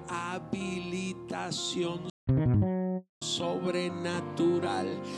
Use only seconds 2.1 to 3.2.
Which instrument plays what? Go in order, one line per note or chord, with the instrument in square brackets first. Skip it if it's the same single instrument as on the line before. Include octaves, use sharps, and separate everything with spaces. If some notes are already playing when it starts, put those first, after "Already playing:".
[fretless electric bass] C3
D#3
B2
G#2
F#3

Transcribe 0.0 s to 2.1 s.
habilitación